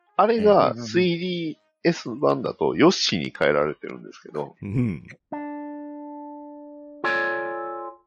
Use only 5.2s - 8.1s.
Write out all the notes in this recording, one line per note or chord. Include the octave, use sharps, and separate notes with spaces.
D4
F4 A4 C#5 D5 G#5